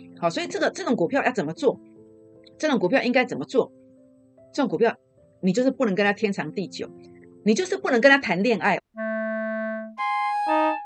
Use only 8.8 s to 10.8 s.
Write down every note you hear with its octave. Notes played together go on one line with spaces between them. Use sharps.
A3
G#5 C6
D#4 A5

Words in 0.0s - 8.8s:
好，所以这个这种股票要怎么做？这种股票应该怎么做？这种股票你就是不能跟他天长地久，你就是不能跟他谈恋爱。